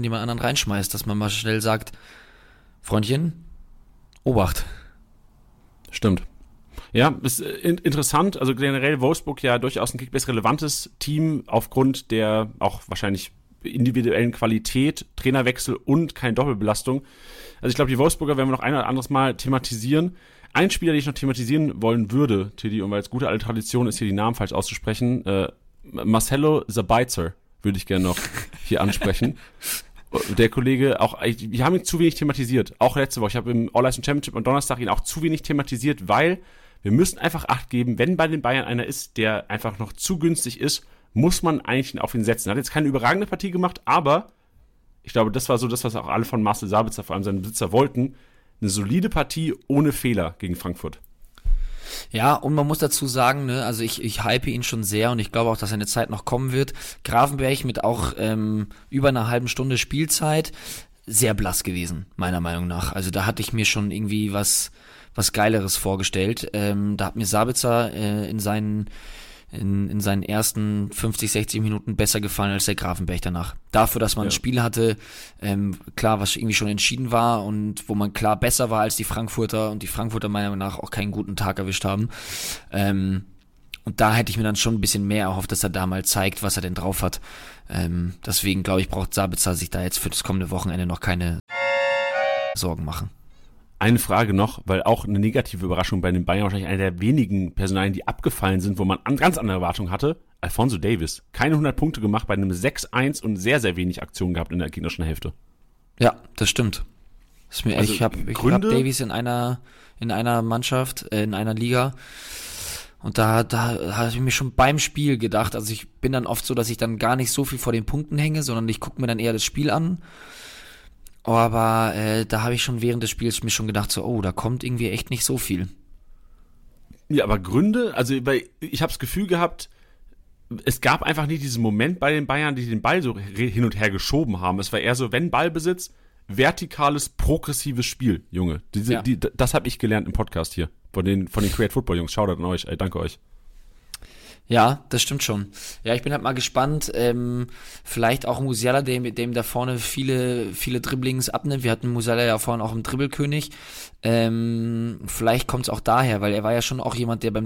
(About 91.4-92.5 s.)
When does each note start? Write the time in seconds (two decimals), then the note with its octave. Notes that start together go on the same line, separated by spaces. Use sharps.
91.51 C#5 F5 A5 A#5 A6
92.12 C#5 D#5 F#5 G5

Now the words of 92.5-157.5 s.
Sorgen machen. Eine Frage noch, weil auch eine negative Überraschung bei den Bayern wahrscheinlich einer der wenigen Personalien, die abgefallen sind, wo man an ganz andere Erwartungen hatte. Alfonso Davis. Keine 100 Punkte gemacht bei einem 6-1 und sehr, sehr wenig Aktionen gehabt in der gegnerischen Hälfte. Ja, das stimmt. Das ist mir, Also, ich habe hab? Davies in einer in einer Mannschaft, äh, in einer Liga. Und da, da habe ich mir schon beim Spiel gedacht, also ich bin dann oft so, dass ich dann gar nicht so viel vor den Punkten hänge, sondern ich gucke mir dann eher das Spiel an. Aber äh, da habe ich schon während des Spiels mir schon gedacht, so, oh, da kommt irgendwie echt nicht so viel. Ja, aber Gründe, also bei, ich habe das Gefühl gehabt, es gab einfach nicht diesen Moment bei den Bayern, die den Ball so hin und her geschoben haben. Es war eher so, wenn Ballbesitz, vertikales, progressives Spiel, Junge. Diese, Ja. die, das habe ich gelernt im Podcast hier. Von den, von den Create Football Jungs. Shoutout an euch, ey, danke euch. Ja, das stimmt schon. Ja, ich bin halt mal gespannt. Ähm, vielleicht auch Musiala, dem, dem da vorne viele, viele Dribblings abnimmt. Wir hatten Musiala ja vorhin auch im Dribbelkönig. Ähm, vielleicht kommt es auch daher, weil er war ja schon auch jemand, der beim